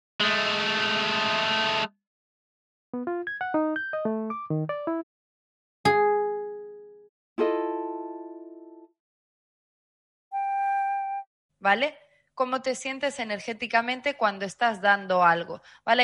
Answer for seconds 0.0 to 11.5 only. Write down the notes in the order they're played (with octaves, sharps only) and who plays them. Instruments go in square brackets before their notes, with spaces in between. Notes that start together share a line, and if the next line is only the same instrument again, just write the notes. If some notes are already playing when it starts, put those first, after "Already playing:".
[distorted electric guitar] G#3 A3
[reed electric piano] B3
F4
G#6
F#5
D#4
G6
D#5
A3
D6
D#3
D5
E4
[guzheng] G#4
[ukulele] E4 F4 A4 D#5
[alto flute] G5